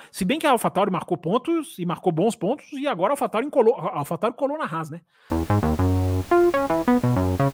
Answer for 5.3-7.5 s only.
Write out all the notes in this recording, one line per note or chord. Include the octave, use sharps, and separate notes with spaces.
E2
G#2
D#2
F#2
F4
C#4
E3
B3
B2
F#2
C#3